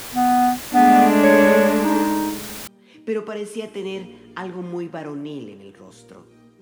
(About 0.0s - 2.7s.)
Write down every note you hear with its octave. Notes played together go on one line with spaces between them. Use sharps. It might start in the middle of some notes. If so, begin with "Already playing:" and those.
B3
G#3 A3 B3 D4
C#5
D#4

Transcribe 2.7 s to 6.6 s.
pero parecía tener algo muy varonil en el rostro.